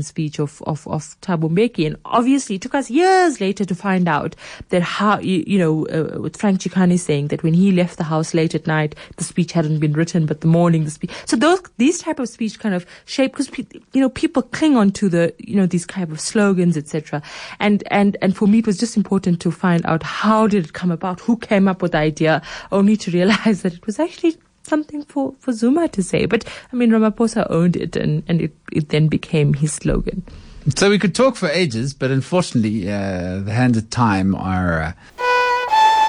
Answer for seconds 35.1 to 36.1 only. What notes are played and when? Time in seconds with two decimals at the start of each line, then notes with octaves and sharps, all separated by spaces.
35.21 B4
35.71 A5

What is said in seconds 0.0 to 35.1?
speech of, of, of Thabo Mbeki. And obviously it took us years later to find out that how, you, you know, uh, with Frank Chikane saying that when he left the house late at night, the speech hadn't been written, but the morning the speech. So those, these type of speech kind of shape, because, you know, people cling on to the, you know, these kind of slogans, etc. And, and, and for me, it was just important to find out how did it come about? Who came up with the idea? Only to realize that it was actually something for, for Zuma to say. But I mean, Ramaphosa owned it and, and it, it then became his slogan. So we could talk for ages, but unfortunately, uh, the hands of time are uh,